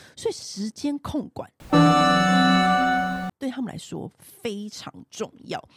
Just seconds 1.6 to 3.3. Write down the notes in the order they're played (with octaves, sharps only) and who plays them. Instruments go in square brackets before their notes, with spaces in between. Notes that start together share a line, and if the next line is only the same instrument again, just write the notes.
[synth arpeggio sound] E3 D4 [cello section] F#3 C4 [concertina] D5 E6 [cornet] F#5